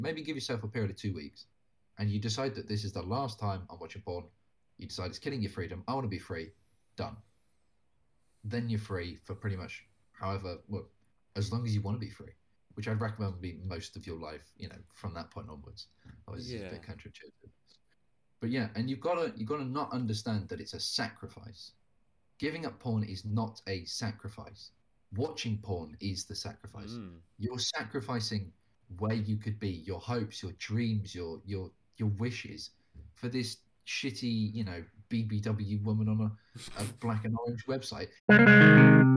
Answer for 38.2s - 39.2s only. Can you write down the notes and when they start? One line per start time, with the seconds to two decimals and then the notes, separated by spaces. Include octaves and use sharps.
38.29 C2 G#3
38.39 A#3
38.46 C2 G#3
38.61 D#3
38.77 C3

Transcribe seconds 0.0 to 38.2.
Maybe give yourself a period of two weeks, and you decide that this is the last time I'm watching porn. You decide it's killing your freedom. I want to be free. Done. Then you're free for pretty much however, well, as long as you want to be free, which I'd recommend would be most of your life. You know, from that point onwards. Obviously, it's a bit Yeah. counterintuitive. But yeah, and you've got to you've got to not understand that it's a sacrifice. Giving up porn is not a sacrifice. Watching porn is the sacrifice. Mm. You're sacrificing where you could be, your hopes, your dreams, your your your wishes for this shitty, you know, BBW woman on a, a black and orange website.